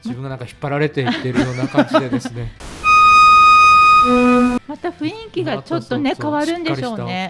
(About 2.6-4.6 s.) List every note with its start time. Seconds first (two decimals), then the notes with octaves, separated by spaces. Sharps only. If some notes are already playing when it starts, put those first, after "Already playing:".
2.84 D#6
4.05 B3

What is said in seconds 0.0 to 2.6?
自分がなんか引っ張られていってるような感じでですね。